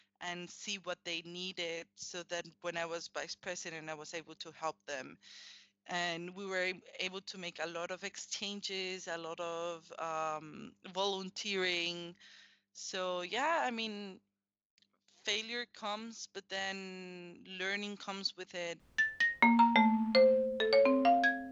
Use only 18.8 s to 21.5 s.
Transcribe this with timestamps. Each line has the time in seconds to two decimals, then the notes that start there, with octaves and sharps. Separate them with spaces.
18.98 A6
19.20 A#6
19.42 A#3
19.59 A#5
19.76 A3
20.15 C5
20.60 A4
20.73 C#5
20.85 C4
21.05 F5
21.24 G#6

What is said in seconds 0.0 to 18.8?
and see what they needed so that when I was vice president, I was able to help them. And we were able to make a lot of exchanges, a lot of um, volunteering. So, yeah, I mean, failure comes, but then learning comes with it,